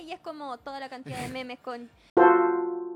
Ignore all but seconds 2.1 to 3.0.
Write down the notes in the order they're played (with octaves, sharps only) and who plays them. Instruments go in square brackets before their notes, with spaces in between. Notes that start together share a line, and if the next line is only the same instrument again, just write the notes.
[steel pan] F4 F#4 A4 C5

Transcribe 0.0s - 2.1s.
Y es como toda la cantidad de memes con